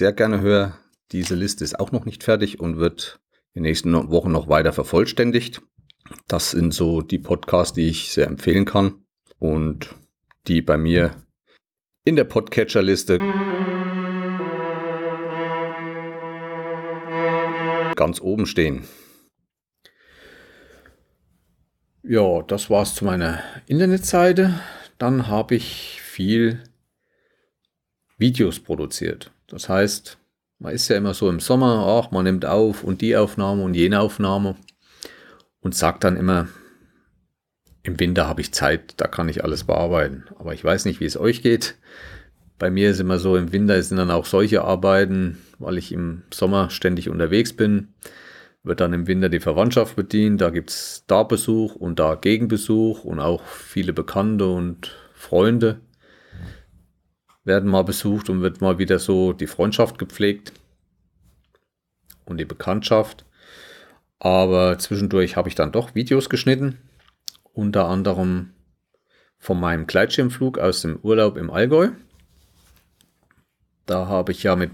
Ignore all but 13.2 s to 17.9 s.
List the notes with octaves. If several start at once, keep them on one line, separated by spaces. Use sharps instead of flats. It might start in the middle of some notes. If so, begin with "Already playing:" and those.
Already playing: G3
F#3
E3
E3
E3
E3
E3
E3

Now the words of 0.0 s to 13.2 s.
sehr gerne höre. Diese Liste ist auch noch nicht fertig und wird in den nächsten Wochen noch weiter vervollständigt. Das sind so die Podcasts, die ich sehr empfehlen kann und die bei mir in der Podcatcher-Liste